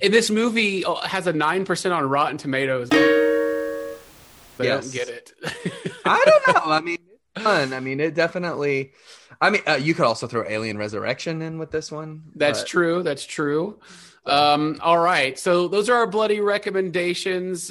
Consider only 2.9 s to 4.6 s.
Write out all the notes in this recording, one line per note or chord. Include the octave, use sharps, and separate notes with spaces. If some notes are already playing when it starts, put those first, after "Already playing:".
D#4 A#4 C#5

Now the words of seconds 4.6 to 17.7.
I Yes. don't get it. I don't know. I mean, fun. I mean, it definitely. I mean, uh, you could also throw Alien Resurrection in with this one. That's but- true. That's true. Um, all right. So those are our bloody recommendations.